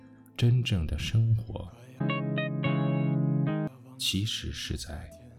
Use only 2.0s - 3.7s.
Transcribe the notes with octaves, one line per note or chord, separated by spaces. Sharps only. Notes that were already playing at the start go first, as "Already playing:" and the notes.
Already playing: C#3 E3 G#3 D#4
C#5
D#5
C#3 E3 G#3 D#4 C#5
D#3 G#3 D#4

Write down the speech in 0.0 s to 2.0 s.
真正的生活